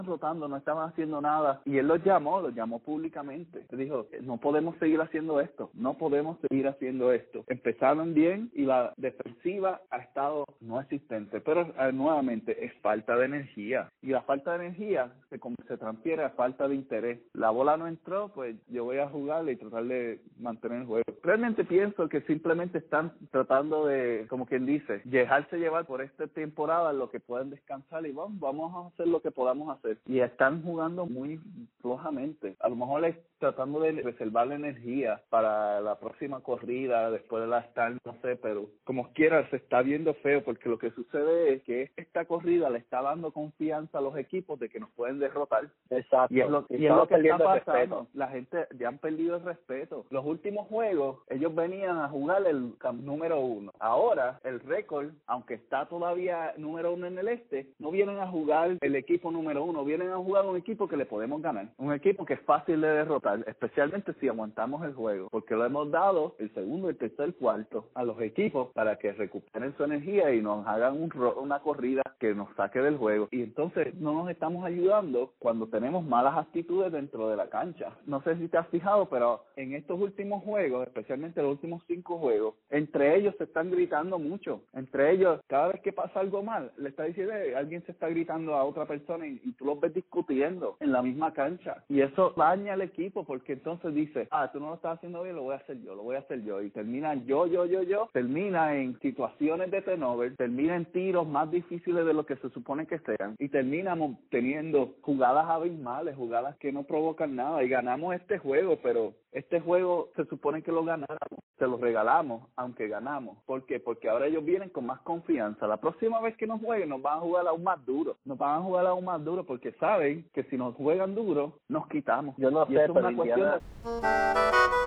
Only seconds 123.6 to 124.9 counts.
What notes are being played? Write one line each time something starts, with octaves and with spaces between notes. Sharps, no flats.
A#3
A3 D4 G4
A3 B4 D5 E5
F#4 B4 D#5 F#5
B4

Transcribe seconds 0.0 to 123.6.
rotando, no estaban haciendo nada. Y él los llamó, los llamó públicamente. Dijo, no podemos seguir haciendo esto, no podemos seguir haciendo esto. Empezaron bien y la defensiva ha estado no existente, pero eh, nuevamente es falta de energía. Y la falta de energía se, se transfiere a falta de interés. La bola no entró, pues yo voy a jugar y tratar de mantener el juego. Realmente pienso que simplemente están tratando de, como quien dice, dejarse llevar por esta temporada lo que pueden descansar y vamos, vamos a hacer lo que podamos hacer. Y están jugando muy flojamente. A lo mejor les tratando de reservar la energía para la próxima corrida después de la start, no sé, pero como quiera se está viendo feo porque lo que sucede es que esta corrida le está dando confianza a los equipos de que nos pueden derrotar. Exacto. Y es lo, y es lo que está pasando. La gente ya han perdido el respeto. Los últimos juegos, ellos venían a jugar el número uno. Ahora, el récord, aunque está todavía número uno en el este, no vienen a jugar el equipo número uno, vienen a jugar un equipo que le podemos ganar. Un equipo que es fácil de derrotar especialmente si aguantamos el juego, porque lo hemos dado el segundo, el tercer, cuarto a los equipos para que recuperen su energía y nos hagan un, una corrida que nos saque del juego. Y entonces no nos estamos ayudando cuando tenemos malas actitudes dentro de la cancha. No sé si te has fijado, pero en estos últimos juegos, especialmente los últimos cinco juegos, entre ellos se están gritando mucho. Entre ellos, cada vez que pasa algo mal, le está diciendo, alguien se está gritando a otra persona y, y tú los ves discutiendo en la misma cancha. Y eso daña al equipo porque entonces dice, ah, tú no lo estás haciendo bien, lo voy a hacer yo, lo voy a hacer yo. Y termina yo, yo, yo, yo, termina en situaciones de turnover, termina en tiros más difíciles de lo que se supone que sean y terminamos teniendo jugadas abismales, jugadas que no provocan nada y ganamos este juego, pero este juego se supone que lo ganamos, se lo regalamos, aunque ganamos. ¿Por qué? Porque ahora ellos vienen con más confianza. La próxima vez que nos jueguen nos van a jugar aún más duro. Nos van a jugar aún más duro porque saben que si nos juegan duro, nos quitamos. Yo no sé, pero Indiana,